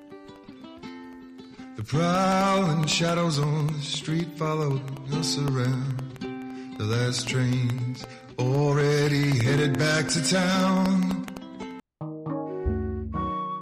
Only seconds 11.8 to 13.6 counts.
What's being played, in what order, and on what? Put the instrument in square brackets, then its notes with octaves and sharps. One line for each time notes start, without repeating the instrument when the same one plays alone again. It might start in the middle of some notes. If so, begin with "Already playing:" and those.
[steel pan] D#3
D#3 C#4
[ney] F#4
[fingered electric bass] C#2 F#2 A3
[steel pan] D#3 F#3 [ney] C#6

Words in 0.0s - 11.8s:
The prowling shadows on the street follow us around. The last train's already headed back to town.